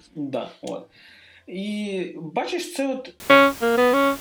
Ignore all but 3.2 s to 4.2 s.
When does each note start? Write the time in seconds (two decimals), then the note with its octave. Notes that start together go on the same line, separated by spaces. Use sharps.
3.30 C#4
3.62 A#3
3.77 B3
3.93 C#4